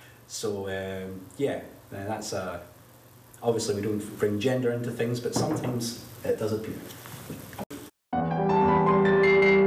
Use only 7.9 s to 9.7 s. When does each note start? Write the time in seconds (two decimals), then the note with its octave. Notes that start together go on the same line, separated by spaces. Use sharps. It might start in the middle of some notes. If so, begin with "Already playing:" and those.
8.13 E2 F#5
8.31 G5
8.37 G3
8.49 A5
8.62 E2
8.68 B5
8.86 G3 C6
9.05 A6
9.11 G3
9.23 C7
9.36 G3
9.42 C7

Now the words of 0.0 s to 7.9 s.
So um, yeah, uh, that's a. Obviously, we don't bring gender into things, but sometimes it does appear.